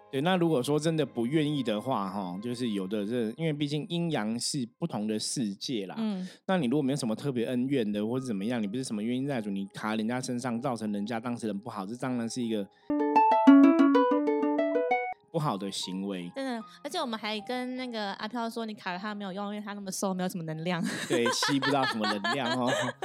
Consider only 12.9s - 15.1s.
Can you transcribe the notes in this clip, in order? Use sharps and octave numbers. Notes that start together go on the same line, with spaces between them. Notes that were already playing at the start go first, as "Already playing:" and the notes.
Already playing: D4
A4
A5
E5
C#4
E4
C#4
B4
D4
A4
D4
E5
B4
F#5